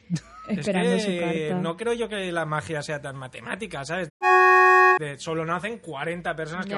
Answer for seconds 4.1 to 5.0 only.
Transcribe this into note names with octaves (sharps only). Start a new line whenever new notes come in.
F#4 G#5